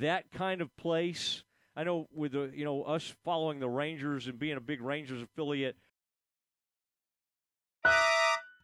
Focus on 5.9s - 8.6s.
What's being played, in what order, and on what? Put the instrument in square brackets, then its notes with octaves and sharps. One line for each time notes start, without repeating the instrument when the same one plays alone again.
[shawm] E5 [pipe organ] A#5 D6 D#6 [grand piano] F#6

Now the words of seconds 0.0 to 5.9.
that kind of place, I know with the you know us following the Rangers and being a big Rangers affiliate,